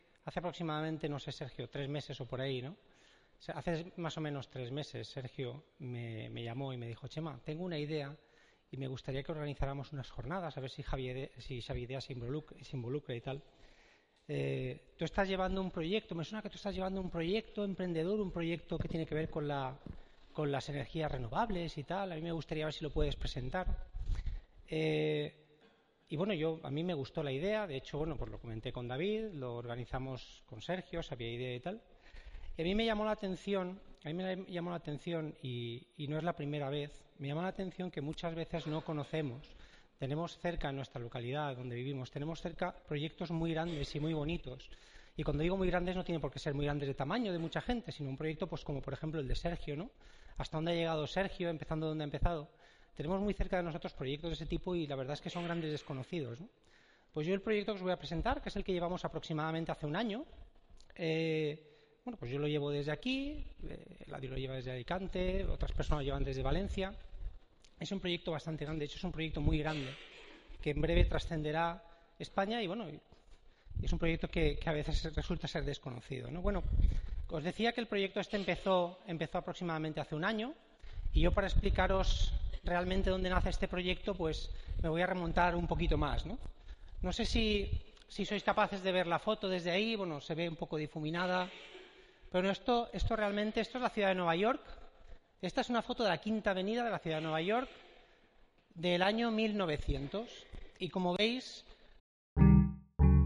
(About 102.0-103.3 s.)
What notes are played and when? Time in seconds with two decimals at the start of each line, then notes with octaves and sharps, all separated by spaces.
102.37 C#2 C3 D#3 G3
102.99 D2 C#3 F#3